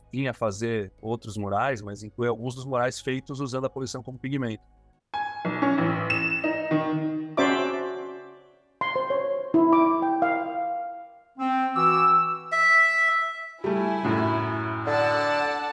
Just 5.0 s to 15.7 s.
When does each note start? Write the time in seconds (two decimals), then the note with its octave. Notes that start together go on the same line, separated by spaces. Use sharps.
5.14 G#5
5.45 B1
5.62 C#4
5.78 A1
6.10 E7
6.44 D#4
6.71 D#3
7.37 C#4 F#4 C5 D5 E5 D6
8.81 C6
8.96 C5
9.10 C#5
9.54 E4
9.73 D6
10.02 G5
10.22 F5
11.38 C4
11.75 E3 F#4 D6 E6
12.52 E5
13.64 G3 A3 E4 G#5
14.03 F#2 A2 F#3
14.87 D3 D5 F#5 A5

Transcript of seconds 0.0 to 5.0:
vinha fazer outros murais, mas inclui alguns dos murais feitos usando a poluição como pigmento.